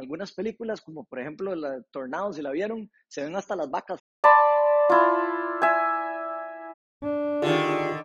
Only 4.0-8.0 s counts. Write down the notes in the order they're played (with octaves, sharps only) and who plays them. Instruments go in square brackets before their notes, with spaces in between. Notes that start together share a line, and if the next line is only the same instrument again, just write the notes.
[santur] D5 A5 B5 C6
E4 F4
E5 G#5
[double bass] D4
[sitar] D3 D#3 [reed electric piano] F4 G4 G#4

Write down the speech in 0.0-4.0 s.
algunas películas, como por ejemplo la Tornado, si la vieron, se ven hasta las vacas